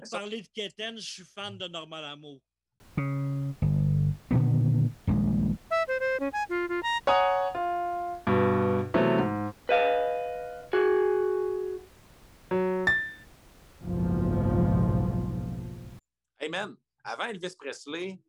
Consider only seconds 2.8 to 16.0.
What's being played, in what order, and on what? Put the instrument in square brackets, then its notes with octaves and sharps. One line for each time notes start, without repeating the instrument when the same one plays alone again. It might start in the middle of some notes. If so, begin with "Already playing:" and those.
[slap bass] C#3
G1
A#2 D3 D#3 B3
D#1 A#1 G#3
[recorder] E5
C5
C5
C#4
G#5
F4
F4
A#5
[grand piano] C#5 F#5 G#5 A#5 D#6
F4
G2 B2
C3 E3 F#3 A3 B3
G#2
[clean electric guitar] B4 D#5 F5
F#4 G#4
[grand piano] F#3
A6
[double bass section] F#1 B1 G#2 F3